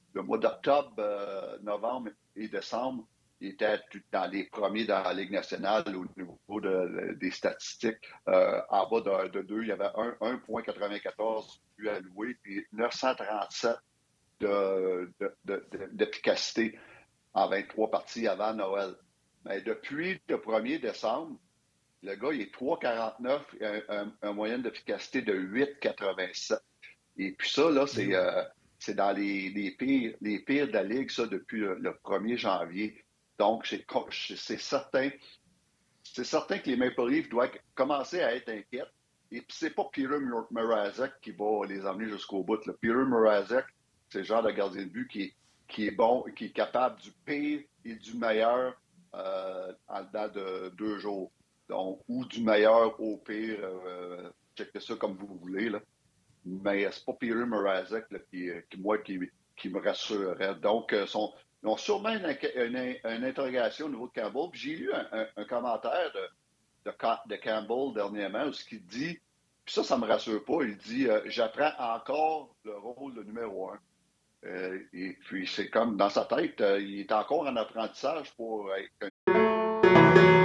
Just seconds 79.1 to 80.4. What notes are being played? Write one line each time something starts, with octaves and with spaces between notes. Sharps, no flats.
F#3
A3
F#3
E3
F#3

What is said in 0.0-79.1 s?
Le mois d'octobre, novembre et décembre, il était dans les premiers dans la Ligue nationale au niveau des statistiques. en bas de, deux, il y avait 1,94 buts alloués puis 937 d'efficacité en 23 parties avant Noël. Mais depuis le 1er décembre, le gars, il est 3,49 et un, un, moyenne d'efficacité de 8,87. Et puis ça, là, c'est, euh, dans les, pires, de la Ligue, ça, depuis le, 1er janvier. Donc, c'est, certain certain que les Maple Leafs doivent commencer à être inquiets. Et puis, c'est pas Peter Mrazek qui va les emmener jusqu'au bout. Là. Peter Mrazek, c'est le genre de gardien de but qui, qui est bon, qui est capable du pire et du meilleur euh, en dedans de deux jours ou du meilleur au pire, euh, checkez ça comme vous voulez. Là. Mais c'est pas Peter Mrazek qui, moi, qui, me rassurerait. Donc, euh, son, ils ont sûrement une, interrogation au niveau de Campbell. J'ai lu un, commentaire de, Campbell dernièrement où ce qu'il dit, ça, ça me rassure pas, il dit euh, J'apprends encore le rôle de numéro un. et puis, c'est comme dans sa tête, il est encore en apprentissage pour être un